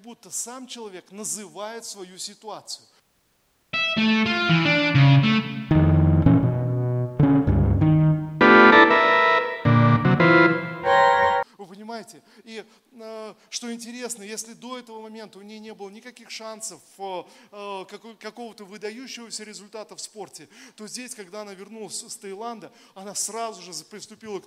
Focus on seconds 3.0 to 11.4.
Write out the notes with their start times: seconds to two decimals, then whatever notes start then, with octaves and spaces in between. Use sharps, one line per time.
3.74 E5
3.98 A3
4.26 F4
4.49 E3
4.65 D4
4.95 C#3
5.24 A3
5.71 F2 D#3
6.26 A#2 E3 C#4
6.43 B2
7.19 D3 C#4
7.47 C#2 G2
7.81 D#3
8.41 A3 B3 D4 F4 G4 B4
8.72 E4 A4 B4 D5 A5 A#5
8.91 A#4 B4 E5
9.65 A#2 D3
10.05 C3 F#3
10.20 E3 F4 B4 C5
10.84 A#4 B4 C#5 G5 C6 A#6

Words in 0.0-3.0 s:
будто сам человек называет свою ситуацию–